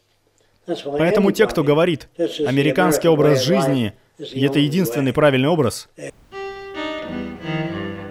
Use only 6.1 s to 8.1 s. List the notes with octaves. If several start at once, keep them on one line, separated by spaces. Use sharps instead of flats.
G4
D4 D#4
E2 G3 B3
D#3 F3 E4
G2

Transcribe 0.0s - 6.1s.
Поэтому те, кто говорит, американский образ жизни— это единственный правильный образ,